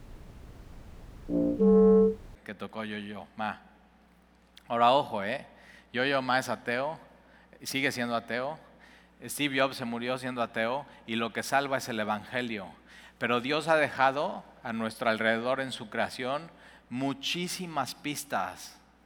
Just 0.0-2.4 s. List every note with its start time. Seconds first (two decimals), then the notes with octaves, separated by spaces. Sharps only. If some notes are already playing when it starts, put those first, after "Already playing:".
1.29 A#1
1.60 G3 A4